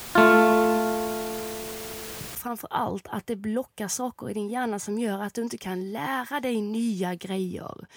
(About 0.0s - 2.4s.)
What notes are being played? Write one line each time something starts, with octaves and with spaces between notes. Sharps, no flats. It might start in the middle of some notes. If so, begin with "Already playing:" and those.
A3 F4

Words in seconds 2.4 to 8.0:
framför allt att det blockar saker i din hjärna som gör att du inte kan lära dig nya grejer.